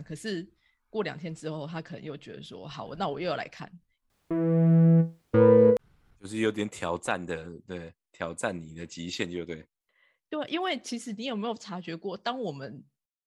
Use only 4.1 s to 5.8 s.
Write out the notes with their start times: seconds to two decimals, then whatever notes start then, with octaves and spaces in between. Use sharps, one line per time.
4.31 E3
5.34 A2 A#4 B4